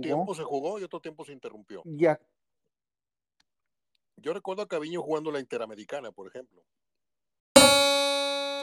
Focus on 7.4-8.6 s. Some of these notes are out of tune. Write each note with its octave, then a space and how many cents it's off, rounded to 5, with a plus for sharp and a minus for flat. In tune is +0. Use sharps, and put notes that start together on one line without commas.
C#4 +20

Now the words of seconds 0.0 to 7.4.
tiempo se jugó y otro tiempo se interrumpió. Ya. Yo recuerdo a Caviño jugando la Interamericana, por ejemplo